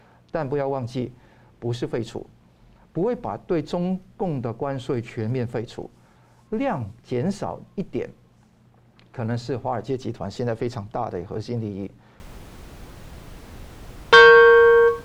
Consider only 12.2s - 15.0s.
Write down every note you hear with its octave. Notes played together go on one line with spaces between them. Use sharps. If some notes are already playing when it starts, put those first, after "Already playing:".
A#4 C#6 G6